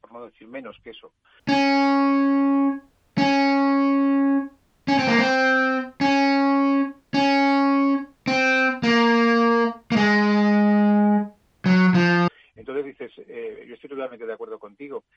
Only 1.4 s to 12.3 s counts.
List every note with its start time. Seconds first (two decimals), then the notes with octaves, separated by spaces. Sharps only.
1.49 C#4
3.18 C#4
4.88 C#4
4.99 C4
5.08 A#3
5.19 C4
6.01 C#4
7.14 C#4
8.27 C4
8.83 A#3
9.92 A#3
9.97 G#3
11.66 F#3
11.94 F3